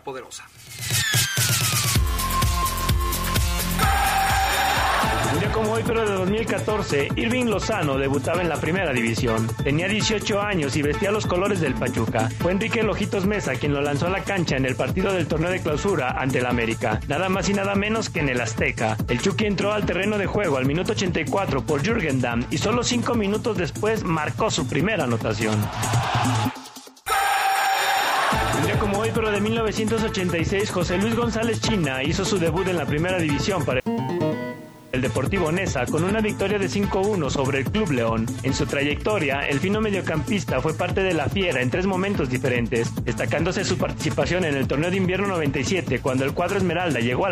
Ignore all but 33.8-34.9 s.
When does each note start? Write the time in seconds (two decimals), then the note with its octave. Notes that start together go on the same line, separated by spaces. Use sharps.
33.86 A#3
33.98 C3
34.09 F3
34.20 D#3
34.32 B3